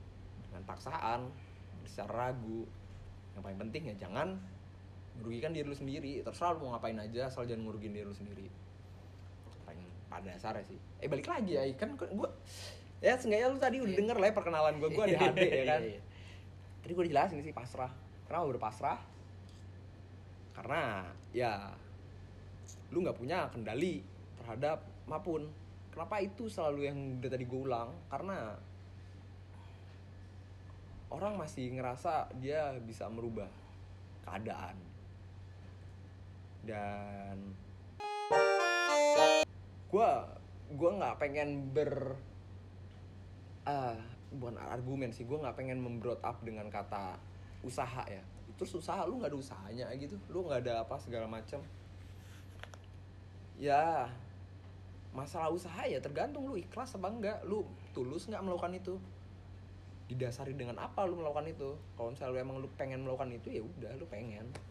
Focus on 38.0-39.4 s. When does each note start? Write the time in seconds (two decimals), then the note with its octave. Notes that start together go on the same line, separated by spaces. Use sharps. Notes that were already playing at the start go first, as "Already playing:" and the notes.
Already playing: G#4
38.31 G4 A#4 D5 G5 A#5
38.59 F4
38.88 D4
39.15 D#4 A#4 D5 G5 A#5